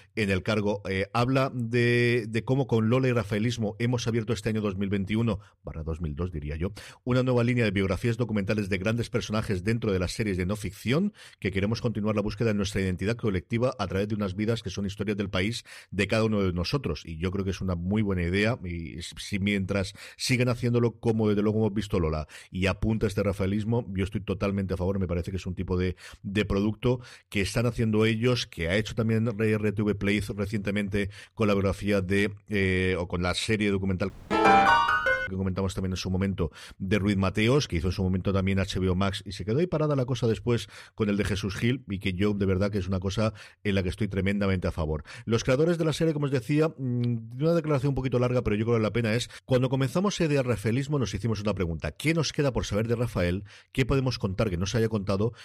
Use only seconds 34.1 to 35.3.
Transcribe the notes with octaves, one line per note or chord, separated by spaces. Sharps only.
G#3 E4 A4
C2 G2 D5 G5 E6
A#5 C#6 D6 F#6
D#6 F6 F#6
C5 F#6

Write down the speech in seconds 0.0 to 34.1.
en el cargo, eh, habla de, cómo con Lola y Rafaelismo hemos abierto este año 2021, barra 2002 diría yo, una nueva línea de biografías documentales de grandes personajes dentro de las series de no ficción, que queremos continuar la búsqueda de nuestra identidad colectiva a través de unas vidas que son historias del país de cada uno de nosotros. Y yo creo que es una muy buena idea. Y si mientras siguen haciéndolo como desde luego hemos visto Lola y apunta este rafaelismo, yo estoy totalmente a favor. Me parece que es un tipo de, de producto que están haciendo ellos, que ha hecho también RTV Play recientemente con la biografía de, eh, o con la serie documental